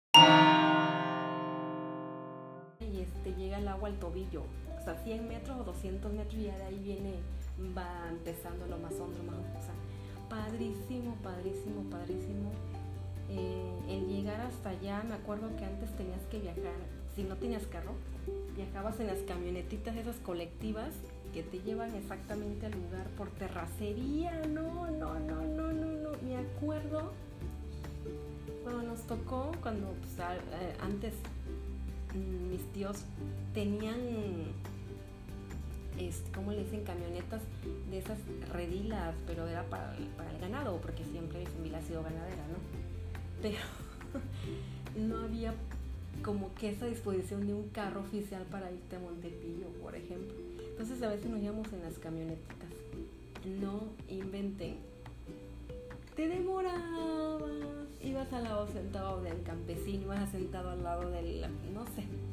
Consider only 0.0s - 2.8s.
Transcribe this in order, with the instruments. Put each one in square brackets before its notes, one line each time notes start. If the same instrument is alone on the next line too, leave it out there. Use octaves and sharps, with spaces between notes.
[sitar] C3 D#3 F3 [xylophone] A#5